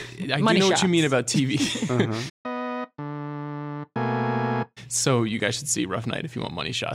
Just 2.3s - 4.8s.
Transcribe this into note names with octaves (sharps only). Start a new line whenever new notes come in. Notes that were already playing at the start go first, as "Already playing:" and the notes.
B3 D#5
D3
B2 A3 A#3 G#5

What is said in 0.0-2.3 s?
I Money do know what you mean about TV. Uh-huh.